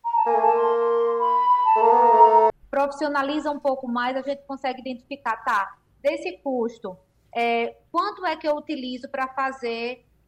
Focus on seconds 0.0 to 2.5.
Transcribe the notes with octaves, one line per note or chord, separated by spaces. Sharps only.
A#5
A5
A#3 G#5
A3
A#3 A5
C6
B5
B5
A5
A3
A#3 A#5
B3
A#3
A3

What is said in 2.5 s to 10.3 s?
profissionaliza um pouco mais, a gente consegue identificar, tá, desse custo, é, quanto é que eu utilizo para fazer